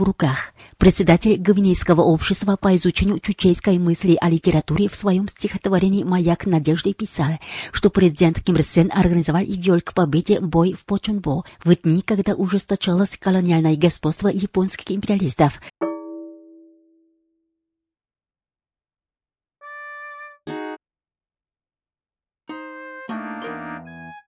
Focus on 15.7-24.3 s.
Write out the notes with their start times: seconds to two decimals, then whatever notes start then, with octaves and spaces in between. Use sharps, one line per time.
15.81 E4 G#4 D5
19.63 D5
20.47 D#4 F#4 G#4
22.49 D#4 C5
23.09 A2 A3 A#3 D4 D#4
23.42 E2 A#4 C6
23.86 G#5